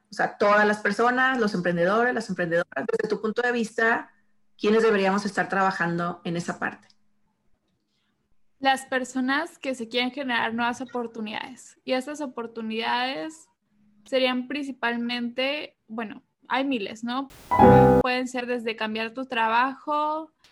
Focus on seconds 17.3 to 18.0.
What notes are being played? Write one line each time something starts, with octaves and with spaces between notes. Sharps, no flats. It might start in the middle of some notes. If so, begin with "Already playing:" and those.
B5
C2 C3 G3 B3 G#5